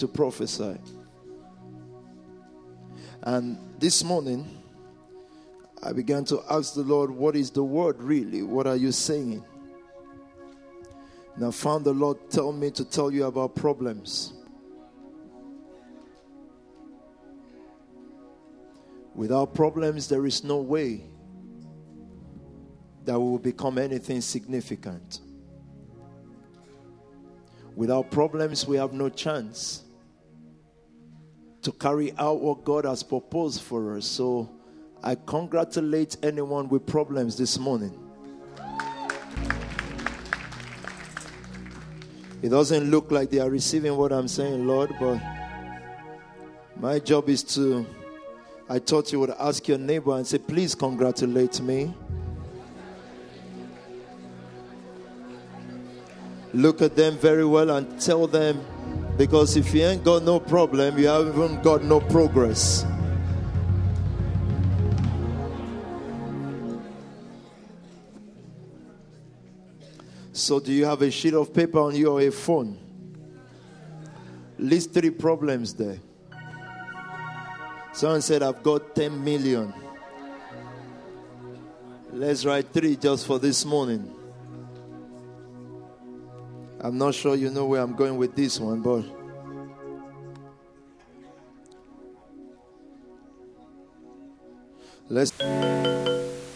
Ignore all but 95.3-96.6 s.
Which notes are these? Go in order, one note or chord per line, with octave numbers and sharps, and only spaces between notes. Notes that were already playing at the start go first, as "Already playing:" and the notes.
C#3 F#3 A3 C#5
B4
B4
B4